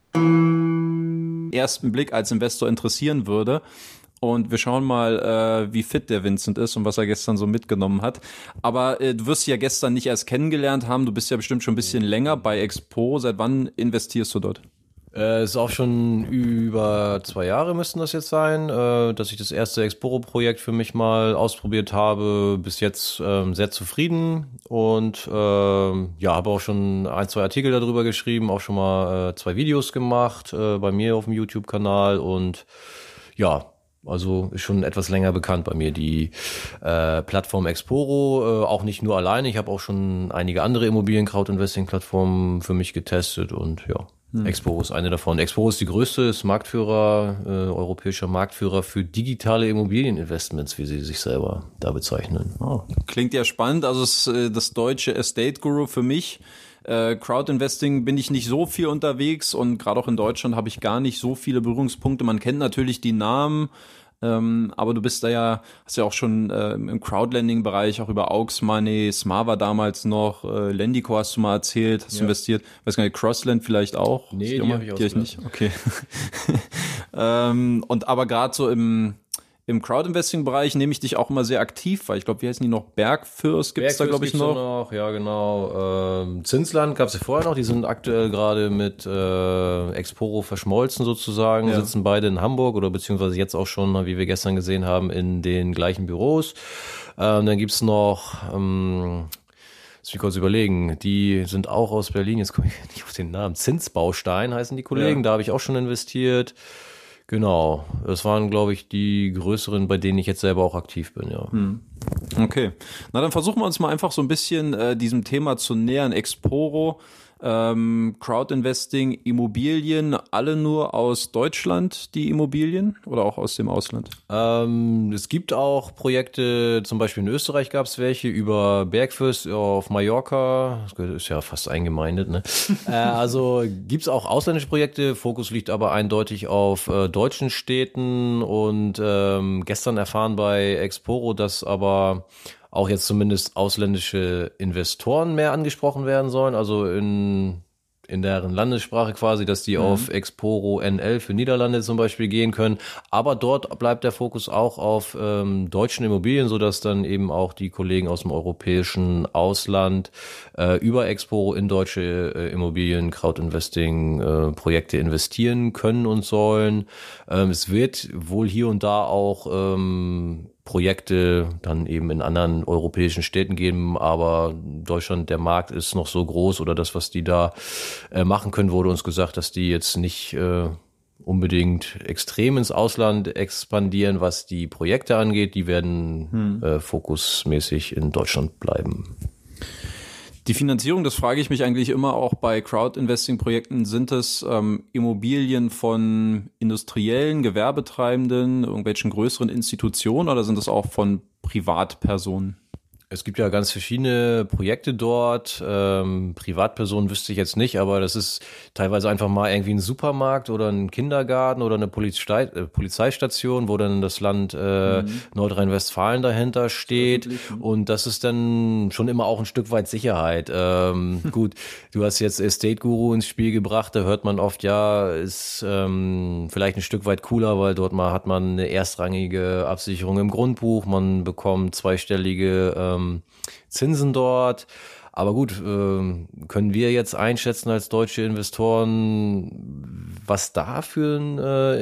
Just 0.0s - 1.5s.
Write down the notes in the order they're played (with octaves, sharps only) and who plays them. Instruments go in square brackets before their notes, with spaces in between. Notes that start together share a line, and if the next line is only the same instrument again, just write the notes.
[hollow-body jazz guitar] E3